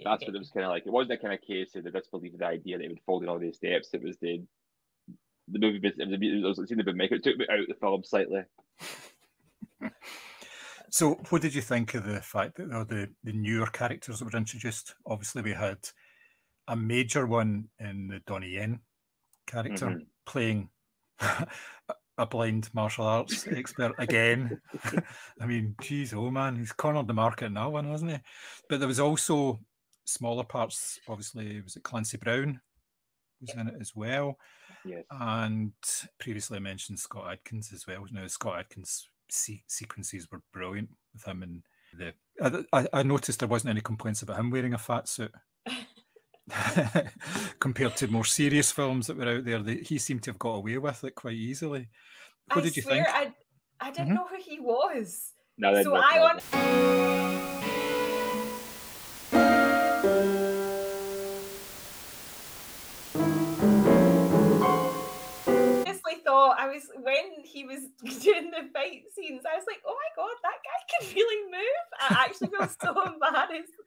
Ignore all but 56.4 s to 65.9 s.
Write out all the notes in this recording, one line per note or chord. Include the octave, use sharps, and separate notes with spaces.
F#3 B3 C#4 F#5 G#5 D#6
A3 D4 B4 B5
A#3 C#4 D#4 F5
G3
D#3 E4
C#2 G3
F3 G3 A#3 C4 C#4 E4
D#3 E3 F#3 G#3 A3
C5 F#5 C6 C#6
B3 G4 B4 C5